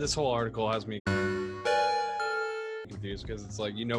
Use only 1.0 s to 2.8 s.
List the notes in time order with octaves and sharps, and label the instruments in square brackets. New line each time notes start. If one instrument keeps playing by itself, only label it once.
[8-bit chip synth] G2 G3 F#6 [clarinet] F#4
[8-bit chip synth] A#4 B4 D5 [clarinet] G#5
[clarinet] A4 [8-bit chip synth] F6